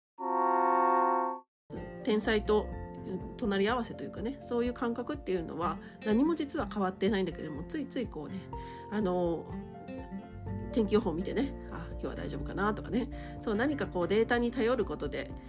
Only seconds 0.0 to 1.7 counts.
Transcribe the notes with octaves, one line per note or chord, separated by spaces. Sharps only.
C4 F4 F#4 A5 A#5 C#6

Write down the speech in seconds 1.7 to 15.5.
天才と隣り合わせというかねそういう感覚っていうのは何も実は変わってないんだけれどもついついこうねあの天気予報を見てね今日は大丈夫かなとかねそう何かこうデータに頼ることで